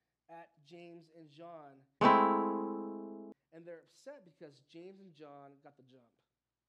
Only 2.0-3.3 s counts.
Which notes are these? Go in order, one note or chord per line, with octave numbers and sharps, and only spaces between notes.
G#3 A3 C4 E4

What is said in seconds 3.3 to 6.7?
and they're upset because James and John got the jump.